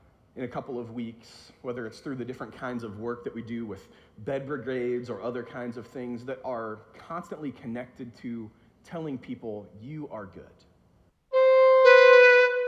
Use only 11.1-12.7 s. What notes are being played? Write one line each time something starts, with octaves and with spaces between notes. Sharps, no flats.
C5
B4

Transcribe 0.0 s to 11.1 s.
in a couple of weeks, whether it's through the different kinds of work that we do with bed brigades or other kinds of things that are constantly connected to telling people, you are good.